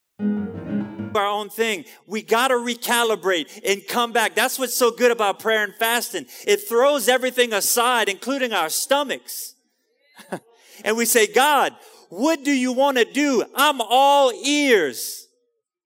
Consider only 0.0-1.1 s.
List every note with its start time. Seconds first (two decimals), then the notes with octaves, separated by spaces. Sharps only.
0.19 G#3 B3 D#4
0.36 F#2 A#3
0.54 D#2 D#3 F3 C4 E4
0.66 C3 G#3 C#4 D#4
0.80 E4 A5
0.98 A2 A#3